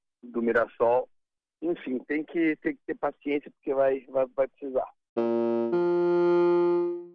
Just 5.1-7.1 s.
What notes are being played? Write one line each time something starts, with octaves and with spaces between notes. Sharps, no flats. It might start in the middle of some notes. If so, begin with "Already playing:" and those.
A#2
F3